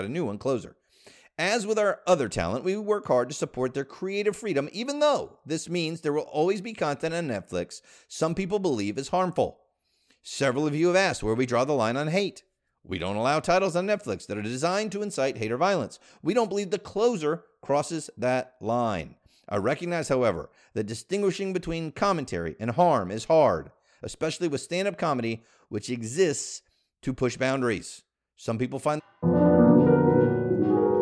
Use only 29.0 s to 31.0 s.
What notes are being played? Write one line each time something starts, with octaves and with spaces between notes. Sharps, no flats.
F2 F3 B3
D4
B3
A#3
F2 D3 F#3 B3
B4
A#4
A#2 F#3 B4
G#2 F#3
F#4
G#4
A#4
B4